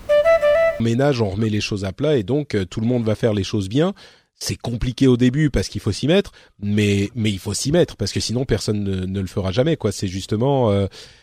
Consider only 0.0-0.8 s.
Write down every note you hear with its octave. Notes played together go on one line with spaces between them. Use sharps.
D5
E5
D5
E5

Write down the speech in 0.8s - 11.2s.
ménage, on remet les choses à plat et donc tout le monde va faire les choses bien c'est compliqué au début parce qu'il faut s'y mettre, mais il faut s'y mettre parce que sinon personne ne, le fera jamais quoi. C'est justement euh,